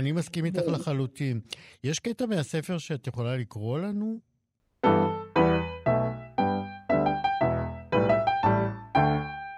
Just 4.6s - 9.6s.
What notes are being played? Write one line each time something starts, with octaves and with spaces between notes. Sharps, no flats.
G2 E3 G3 B3 A4
E2 E3 G3 B3 B4
B1 B2 A3 E5
G2 G3 B3 G5
D2 D3 G3 B3 E5
G5
G5
E1 E2 B2 B3 E5
B1 A2 G3 B4
E5
G5
A1 A2 G3 A5
D2 D3 A3 G5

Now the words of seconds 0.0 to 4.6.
אני מסכים איתך לחלוטין. יש קטע מהספר שאת יכולה לקרוא לנו?